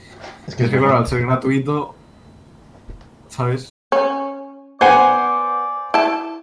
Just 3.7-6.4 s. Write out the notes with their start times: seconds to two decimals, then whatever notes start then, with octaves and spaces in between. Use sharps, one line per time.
3.92 C#4
4.81 B3 C5 D5 F#5 G#5
5.94 E4 A5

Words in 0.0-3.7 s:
Es que Es es que claro, al ser gratuito, ¿sabes?